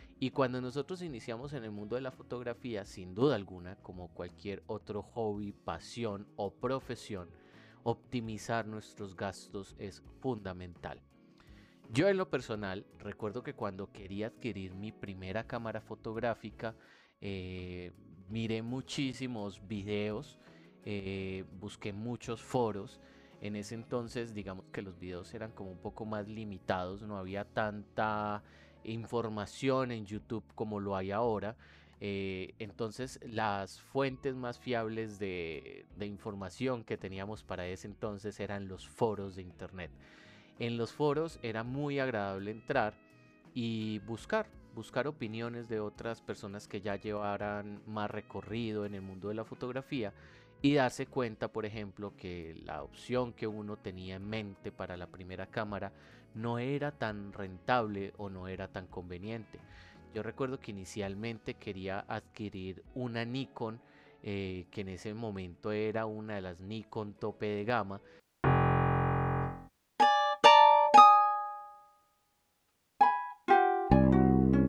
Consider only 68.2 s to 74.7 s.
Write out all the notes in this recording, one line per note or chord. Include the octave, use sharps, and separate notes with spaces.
F1
D5 G#5
D5 A5 A#5
G#5 D#6
G#5 B5
F4 G4 F#5
C2 D5 G#5
F#4
C#4